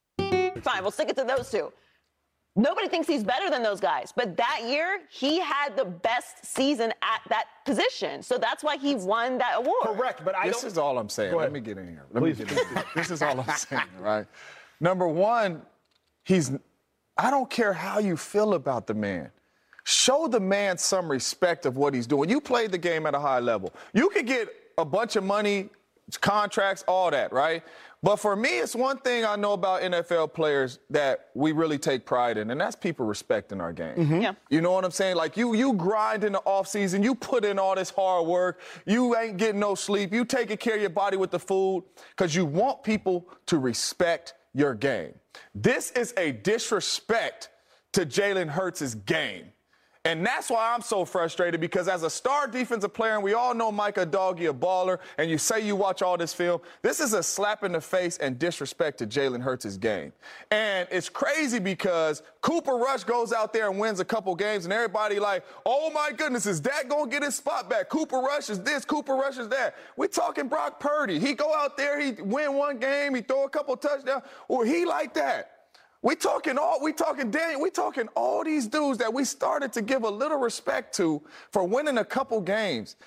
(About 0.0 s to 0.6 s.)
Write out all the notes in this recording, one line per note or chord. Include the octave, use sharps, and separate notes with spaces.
G4
F#4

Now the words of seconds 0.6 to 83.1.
Fine, we'll stick it to those two. Nobody thinks he's better than those guys. But that year, he had the best season at that position. So that's why he won that award. Correct, but I This don't. is all I'm saying. Let me get in here. Let Please, me get in here. This is all I'm saying, right? Number one, he's. I don't care how you feel about the man. Show the man some respect of what he's doing. You played the game at a high level. You could get a bunch of money, contracts, all that, right? But for me, it's one thing I know about NFL players that we really take pride in, and that's people respecting our game. Mm-hmm. Yeah. You know what I'm saying? Like you, you grind in the offseason, you put in all this hard work, you ain't getting no sleep, you taking care of your body with the food, because you want people to respect your game. This is a disrespect to Jalen Hurts' game. And that's why I'm so frustrated because as a star defensive player, and we all know Micah Doggy a baller, and you say you watch all this film, this is a slap in the face and disrespect to Jalen Hurts' game. And it's crazy because Cooper Rush goes out there and wins a couple games, and everybody like, oh my goodness, is that gonna get his spot back? Cooper Rush is this, Cooper Rush is that. We're talking Brock Purdy. He go out there, he win one game, he throw a couple touchdowns, or he like that. We talking all we talking Daniel, we talking all these dudes that we started to give a little respect to for winning a couple games.